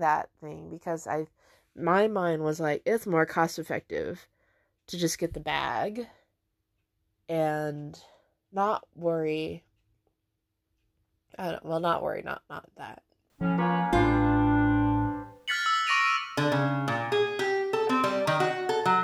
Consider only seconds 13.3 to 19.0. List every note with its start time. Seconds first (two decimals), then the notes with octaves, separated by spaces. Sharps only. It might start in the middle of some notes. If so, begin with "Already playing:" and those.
13.41 A2 F3 C#4
13.58 A#3 C#4 F4 B4 C#5
13.93 A1 A2 G3 D4 F4 B4 C5
15.48 F6 F#6 A6 B6 C#7 F#7
15.66 E6
15.87 C#6 D6 A#6 D7 D#7 F7
16.37 D3
16.52 C#3
16.88 A#2
17.12 G#4
17.39 G4
17.73 A4
17.89 C4
18.04 G3
18.27 D#3
18.40 F#4
18.69 A4
18.85 F#3